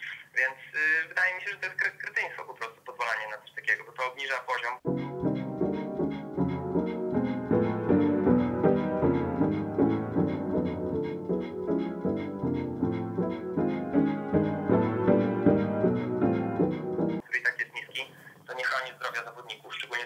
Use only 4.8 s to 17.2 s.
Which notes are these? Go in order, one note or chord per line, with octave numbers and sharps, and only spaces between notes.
C#3 F#3 B3 E4
C3 D#3 G3 C4 D#4
D3 G3 A#3 D#4 F#4
D#3 G#3 C#4 F#4
F2 C#3 F#3
F#3 A#3 D#4
B2 G#3 C4
A2 F3 G#3 B3
G2 D3 F#3 A#3 D4
E2 B2 F#3 B3
D#3 G3 B3 D#4 G4
F2 C#3 F3 A#3 C#4
G#2 D#3 G3
A2 E3 G#3 C#4 F#4
G2 D#3 F#3 A3 C4
F2 D3 F#3 B3 D#4
D3 F3 A3
F#3 B3 E4 G#4
F3 G#3 C#4 E4 G#4
G2 D3 G3 B3 E4
F2 C3 F3 A#3 D4
A2 F3 A3 C4
F#3 B3 E4
D#3 G#3 C4 F4
D#3 G#3 C#4
G2 D#3 G#3
A2 F#3 B3 E4 A4
A#2 G3 B3 D4
G#2 D#3 G3 A#3 D#4
B2 F#3 A3
A2 E3 G3 C4 F4
D#3 F#3 B3
E3 G3 A#3 D#4